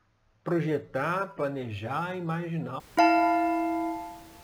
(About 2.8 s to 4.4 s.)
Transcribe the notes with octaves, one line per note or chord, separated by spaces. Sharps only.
E4 F5 A5